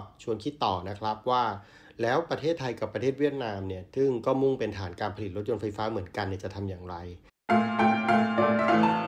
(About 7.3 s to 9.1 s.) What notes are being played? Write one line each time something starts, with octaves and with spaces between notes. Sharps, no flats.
A#2 A3 F5
A#2 A3 G5
A#2 A3 F5
A#2 A3 D5
E5
A2 E3 A3 F5
A5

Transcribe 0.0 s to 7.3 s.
ชวนคิดต่อนะครับว่าแล้วประเทศไทยกับประเทศเวียดนามเนี่ยซึ่งก็มุ่งเป็นฐานการผลิตรถยนต์ไฟฟ้าเหมือนกันเนี่ยจะทำอย่างไร